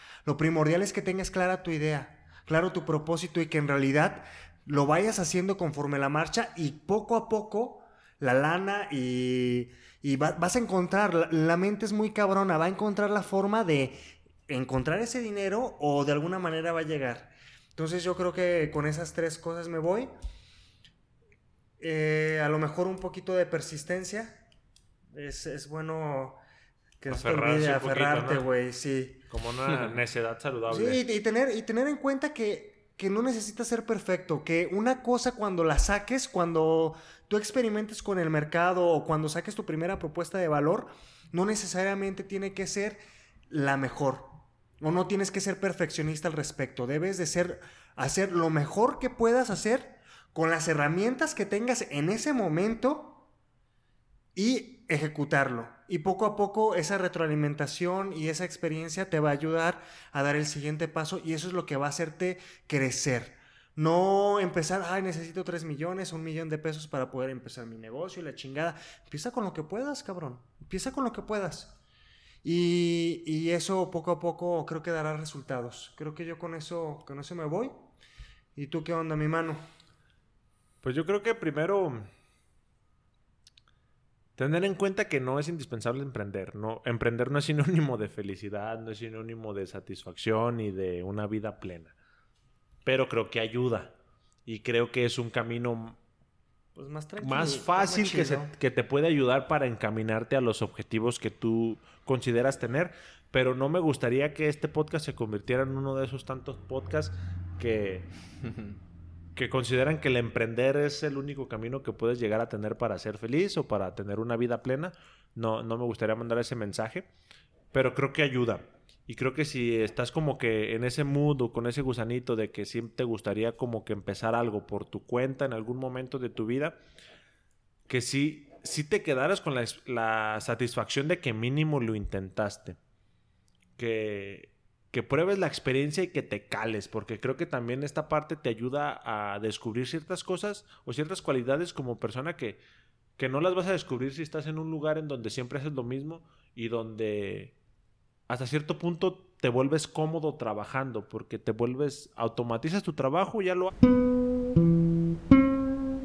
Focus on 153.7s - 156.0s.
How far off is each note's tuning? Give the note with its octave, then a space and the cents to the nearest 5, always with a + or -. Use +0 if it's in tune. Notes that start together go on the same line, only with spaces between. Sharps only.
B3 +15
E3 +25
C4 +45